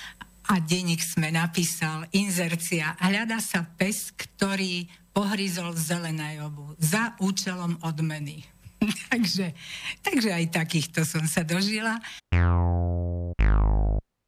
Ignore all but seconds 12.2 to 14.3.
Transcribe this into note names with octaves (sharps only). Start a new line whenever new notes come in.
F2
G#1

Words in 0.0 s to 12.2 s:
A denník sme napísal, inzercia, hľada sa pes, ktorý pohryzol zelenajovu za účelom odmeny. takže, takže aj takýchto som sa dožila.